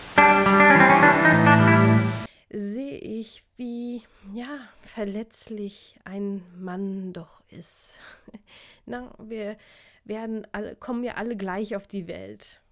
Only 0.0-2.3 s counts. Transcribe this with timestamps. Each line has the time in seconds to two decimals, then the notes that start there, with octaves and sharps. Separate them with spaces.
0.18 G3 D4
0.46 G3
0.60 D4
0.70 C#4
0.75 E3 C4
0.90 C#4
1.03 E3 D4
1.25 D#4
1.32 A2
1.46 D4
1.60 G3
1.67 E4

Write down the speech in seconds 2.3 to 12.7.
sehe ich, wie ja, verletzlich ein Mann doch ist. Na, wir werden alle, kommen ja alle gleich auf die Welt.